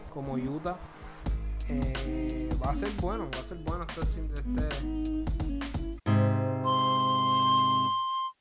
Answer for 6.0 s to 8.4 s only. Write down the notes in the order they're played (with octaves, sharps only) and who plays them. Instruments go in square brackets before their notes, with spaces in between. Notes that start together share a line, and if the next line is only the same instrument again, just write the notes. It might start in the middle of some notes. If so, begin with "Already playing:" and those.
[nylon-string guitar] G#2 C3
[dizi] C6